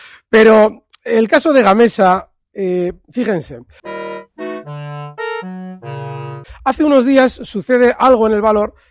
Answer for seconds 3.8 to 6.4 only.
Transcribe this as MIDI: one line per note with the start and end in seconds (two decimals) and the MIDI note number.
3.85 4.18 39
3.85 4.18 55
3.85 4.18 65
3.85 4.18 70
3.85 4.18 75
3.85 4.18 83
4.38 4.58 52
4.38 4.58 57
4.38 4.58 63
4.38 4.58 66
4.66 5.08 50
5.18 5.41 69
5.18 5.41 70
5.18 5.41 82
5.42 5.73 54
5.82 6.41 46
5.82 6.41 49